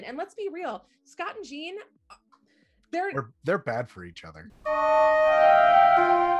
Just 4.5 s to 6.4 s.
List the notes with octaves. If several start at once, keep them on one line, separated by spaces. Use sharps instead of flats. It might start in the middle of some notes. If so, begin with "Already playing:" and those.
D4 D#5 A5 C#6
E5 F5 G5
F4